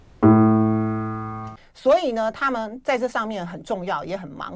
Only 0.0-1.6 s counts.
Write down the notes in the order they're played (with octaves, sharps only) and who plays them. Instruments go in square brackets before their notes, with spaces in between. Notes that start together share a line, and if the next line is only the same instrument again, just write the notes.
[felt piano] A2